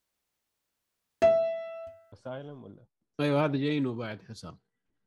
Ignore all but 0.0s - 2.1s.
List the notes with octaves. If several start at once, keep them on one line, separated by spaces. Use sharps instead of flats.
E5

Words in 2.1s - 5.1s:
Elysium ولا؟ أيوه هذا جايينه بعد حسام.